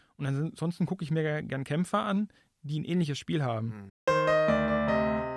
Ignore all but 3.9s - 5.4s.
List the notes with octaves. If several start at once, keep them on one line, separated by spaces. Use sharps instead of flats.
D#3 C5
D#5
D2 D5
D5
C3 D#5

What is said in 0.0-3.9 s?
Und ansonsten gucke ich mir gern Kämpfer an, die ein ähnliches Spiel haben.